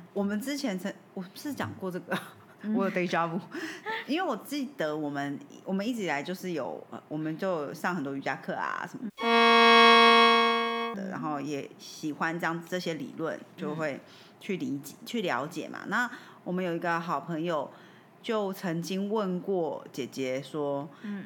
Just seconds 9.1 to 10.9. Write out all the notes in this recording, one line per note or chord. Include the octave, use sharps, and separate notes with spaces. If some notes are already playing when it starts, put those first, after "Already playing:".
A#3 C#6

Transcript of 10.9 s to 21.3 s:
的，然后也喜欢这样这些理论，就会去理解、去了解嘛。那我们有一个好朋友。就曾经问过姐姐说，嗯。